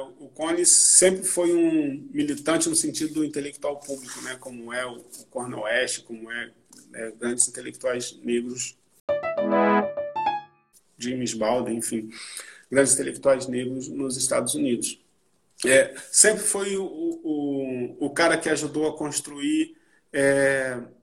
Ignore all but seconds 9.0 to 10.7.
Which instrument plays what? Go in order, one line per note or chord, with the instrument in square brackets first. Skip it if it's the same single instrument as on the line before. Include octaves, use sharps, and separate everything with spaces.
[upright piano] D5
E5
[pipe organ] G#3 B3 E4 [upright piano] D5
[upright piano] D5
E5
D5
D5
A5
G#5